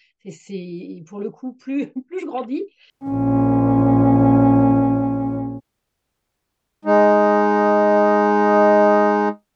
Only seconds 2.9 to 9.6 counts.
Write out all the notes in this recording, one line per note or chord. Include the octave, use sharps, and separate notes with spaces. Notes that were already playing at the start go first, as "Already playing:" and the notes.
A#1 C#4
G#3 D#4